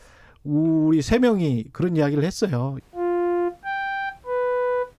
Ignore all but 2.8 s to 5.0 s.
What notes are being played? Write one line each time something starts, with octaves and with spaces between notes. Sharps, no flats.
F4
G5
B4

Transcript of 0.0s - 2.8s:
우리 세 명이 그런 이야기를 했어요.